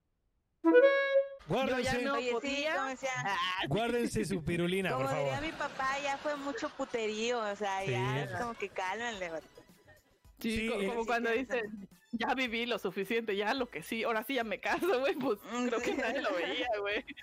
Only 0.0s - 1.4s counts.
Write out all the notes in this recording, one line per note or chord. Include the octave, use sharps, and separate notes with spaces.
E4
B4
C#5